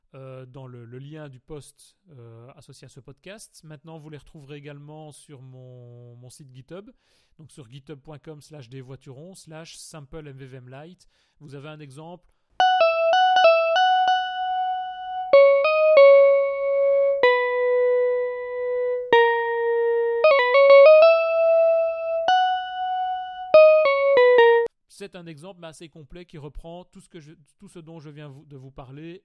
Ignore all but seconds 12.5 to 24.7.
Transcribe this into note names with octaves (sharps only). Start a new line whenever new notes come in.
F#5
E5
F#5
F#5
E5
F#5
F#5
C#5
D#5
C#5
B4
A#4
D#5
C#5
B4
C#5
C#5
D#5
E5
F#5
D#5
C#5
B4
A#4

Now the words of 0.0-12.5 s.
euh, dans le, lien du post euh, associé à ce podcast. Maintenant, vous les retrouverez également sur mon, site GitHub, donc sur github.com slash desvoiturons slash simple mvvmlite. Vous avez un exemple